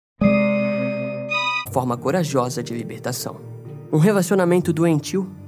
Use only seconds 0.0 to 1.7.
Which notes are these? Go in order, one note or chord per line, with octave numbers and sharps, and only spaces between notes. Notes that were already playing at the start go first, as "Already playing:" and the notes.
C3 G#3 D5 D#6 C7
B5 D#6